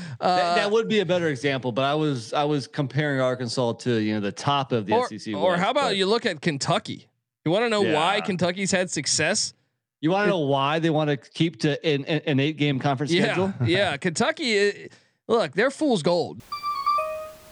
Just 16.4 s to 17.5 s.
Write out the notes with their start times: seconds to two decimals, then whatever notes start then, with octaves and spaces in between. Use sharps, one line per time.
16.52 D6
16.63 D6
16.75 C#6
16.86 D6
16.98 D#5